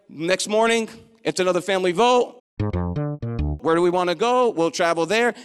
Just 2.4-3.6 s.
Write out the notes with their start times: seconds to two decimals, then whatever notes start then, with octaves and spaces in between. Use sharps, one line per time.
2.59 G#2
2.73 F2
2.96 D3
3.22 A#2
3.39 D2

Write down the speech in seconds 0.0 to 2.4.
Next morning it's another family vote.